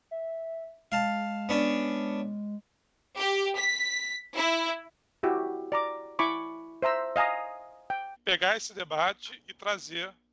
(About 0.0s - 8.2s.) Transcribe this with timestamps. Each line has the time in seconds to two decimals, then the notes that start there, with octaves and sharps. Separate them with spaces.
0.11 E5
0.92 G#3 F5 A5
1.49 B3 C#4 D4
3.17 G4
3.57 B6
4.36 E4
5.23 E4 F#4 G4 E6
5.72 D5 A#5 D6
6.19 E4 G#5 B5 C#6 D6
6.82 C5 E5 A#5 E6
7.16 D#5 F5 G#5 A#5 D#6
7.90 G5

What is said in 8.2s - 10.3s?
pegar esse debate e trazer